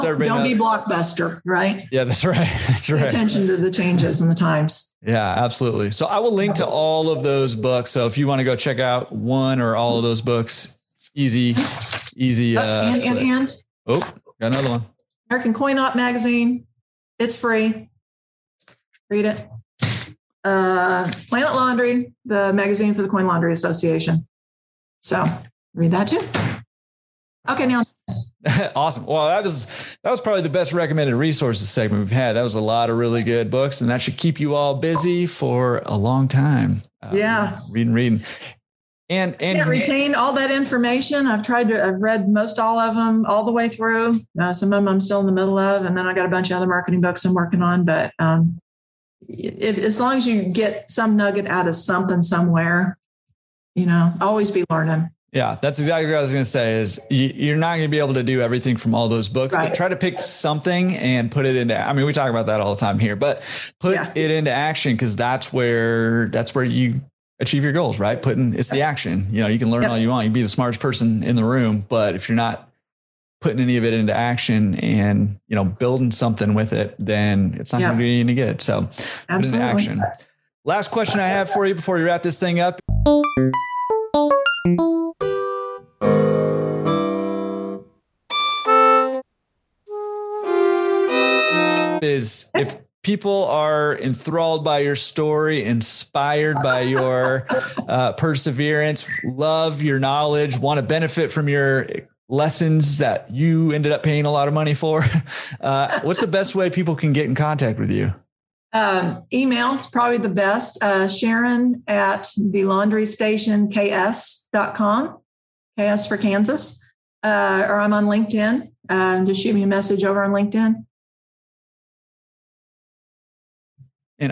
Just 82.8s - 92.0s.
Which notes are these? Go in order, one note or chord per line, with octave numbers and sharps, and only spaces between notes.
G#1
D4
D6
C3
B5
A4
D4
C#5
F6
F3
E4
G4 B4
G#2 B2 D#3
G2 E4 D6
D6
C4 A4
G#4
F4 G4
C4 B4 D#5 E6
F3 D#4